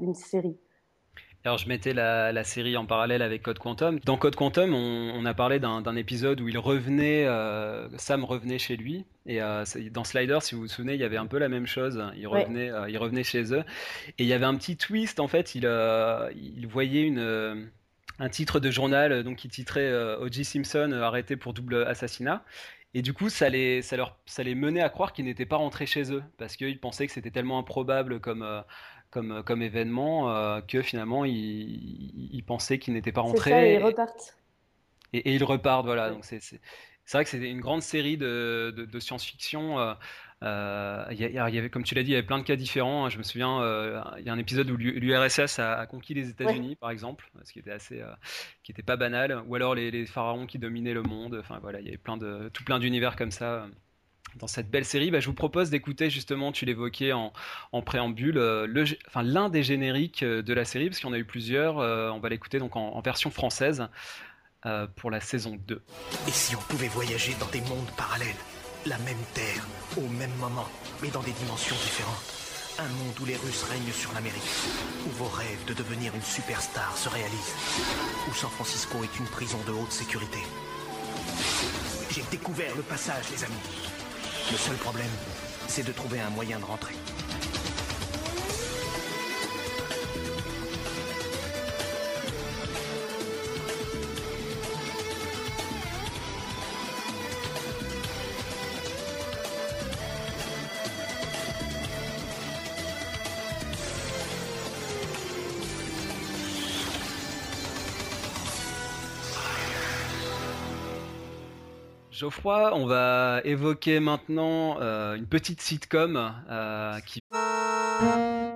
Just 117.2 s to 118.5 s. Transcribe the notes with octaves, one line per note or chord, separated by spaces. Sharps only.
A3 A#4 E6
A#3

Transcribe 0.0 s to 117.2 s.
une série. Alors je mettais la, la série en parallèle avec Code Quantum. Dans Code Quantum, on, on a parlé d'un épisode où il revenait, euh, Sam revenait chez lui. Et euh, dans Slider, si vous vous souvenez, il y avait un peu la même chose. Il Ouais. revenait, euh, il revenait chez eux. Et il y avait un petit twist en fait. Il, il voyait une un titre de journal donc qui titrait euh, O.J. Simpson arrêté pour double assassinat. Et du coup, ça les, ça leur, ça les menait à croire qu'ils n'étaient pas rentrés chez eux parce qu'ils pensaient que c'était tellement improbable comme, euh, comme, comme événement euh, que finalement ils, ils pensaient qu'ils n'étaient pas rentrés. ça, et ils repartent. Et, et ils repartent, voilà. Donc c'est vrai que c'était une grande série de, de, de science-fiction. euh, euh, Il y, a- y avait, comme tu l'as dit, il y avait plein de cas différents. hein. Je me souviens, euh, il y a un épisode où l'URSS a, a conquis les États-Unis, par exemple, ce qui était assez, euh, qui était pas banal. Ou alors les, les pharaons qui dominaient le monde. Enfin voilà, il y avait plein de, tout plein d'univers comme ça. Dans cette belle série, bah, je vous propose d'écouter justement, tu l'évoquais en, préambule, euh, l'un des génériques euh, de la série, parce qu'il y en a eu plusieurs. euh, on va l'écouter donc en, version française pour la saison 2. Et si on pouvait voyager dans des mondes parallèles La même Terre, au même moment, mais dans des dimensions différentes. Un monde où les Russes règnent sur l'Amérique. Où vos rêves de devenir une superstar se réalisent. Où San Francisco est une prison de haute sécurité. J'ai découvert le passage, les amis. Le seul problème, c'est de trouver un moyen de rentrer. Geoffroy, on va évoquer maintenant euh, une petite sitcom euh, qui